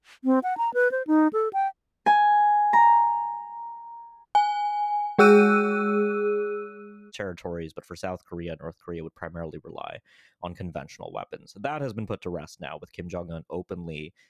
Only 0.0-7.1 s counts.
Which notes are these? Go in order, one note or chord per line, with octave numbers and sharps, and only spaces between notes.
C4
F#5
A#5
B4
C5
D#4
A4
G5
G#5
A#5
G#5
G#3 G#4 E6 F#6 D#7